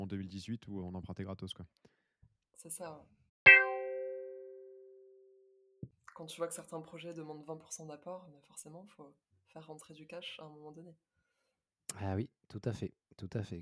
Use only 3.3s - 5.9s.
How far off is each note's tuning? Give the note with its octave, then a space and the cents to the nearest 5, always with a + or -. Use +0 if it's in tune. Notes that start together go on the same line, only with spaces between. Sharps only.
G4 -25 C5 +0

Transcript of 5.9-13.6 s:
Quand tu vois que certains projets demandent 20% d'apport, mais forcément, il faut faire rentrer du cash à un moment donné. Ah oui, tout à fait, tout à fait.